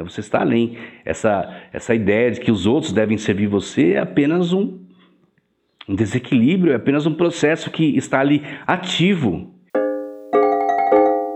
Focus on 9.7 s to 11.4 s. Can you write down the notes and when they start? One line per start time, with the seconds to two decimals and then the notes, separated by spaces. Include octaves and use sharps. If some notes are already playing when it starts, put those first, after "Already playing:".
9.75 D4 G#4 C5 D#5
10.33 D4 G#4 C5 F5
10.43 G5
10.52 F5
10.61 G5
10.69 F5
10.78 G5
10.87 F5
10.92 D#4 G#4 C5 G5
11.05 F5